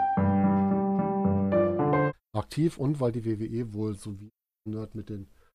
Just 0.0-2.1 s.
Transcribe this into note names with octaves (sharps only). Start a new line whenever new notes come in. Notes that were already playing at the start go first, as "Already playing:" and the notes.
Already playing: G5
G2
G3
G3
G3
G2
F3 D5
D3
C5